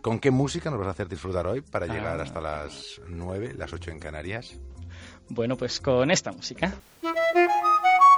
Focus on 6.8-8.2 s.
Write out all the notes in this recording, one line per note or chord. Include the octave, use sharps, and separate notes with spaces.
E4
E5
F4
G#5
D#6
F#5
C#6